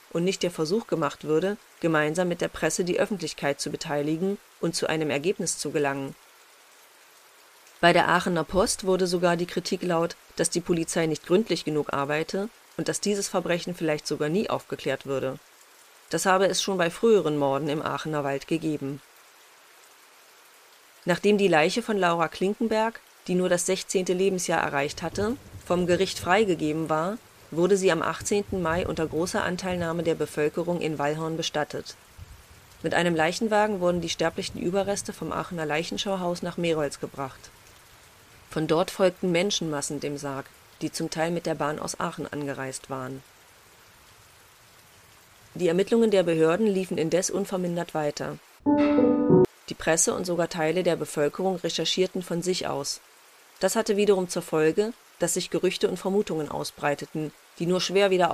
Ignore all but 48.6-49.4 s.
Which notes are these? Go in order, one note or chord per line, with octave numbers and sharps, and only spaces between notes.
D4
B3
F#3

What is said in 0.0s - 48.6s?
und nicht der Versuch gemacht würde, gemeinsam mit der Presse die Öffentlichkeit zu beteiligen und zu einem Ergebnis zu gelangen. Bei der Aachener Post wurde sogar die Kritik laut, dass die Polizei nicht gründlich genug arbeite und dass dieses Verbrechen vielleicht sogar nie aufgeklärt würde. Das habe es schon bei früheren Morden im Aachener Wald gegeben. Nachdem die Leiche von Laura Klinkenberg, die nur das 16. Lebensjahr erreicht hatte, vom Gericht freigegeben war, wurde sie am 18. Mai unter großer Anteilnahme der Bevölkerung in Wallhorn bestattet. Mit einem Leichenwagen wurden die sterblichen Überreste vom Aachener Leichenschauhaus nach Merolz gebracht. Von dort folgten Menschenmassen dem Sarg, die zum Teil mit der Bahn aus Aachen angereist waren. Die Ermittlungen der Behörden liefen indes unvermindert weiter.